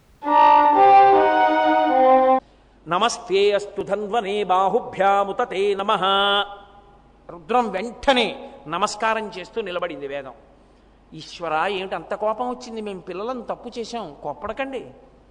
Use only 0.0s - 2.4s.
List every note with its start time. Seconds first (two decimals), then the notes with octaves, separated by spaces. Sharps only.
0.25 D4 A#5
0.75 G4 C5
1.16 D#4 F#5
1.91 C4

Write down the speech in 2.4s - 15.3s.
నమస్తే అస్తు ధన్వనే బాహుభ్యాముతతే నమ. రుద్రం వెంటనే నమస్కారం చేస్తూ నిలబడింది వేదం. ఈశ్వర ఏమిటి అంత కోపం వచ్చింది? మేము పిల్లలను తప్పు చేశాం. కోప్పడకండి.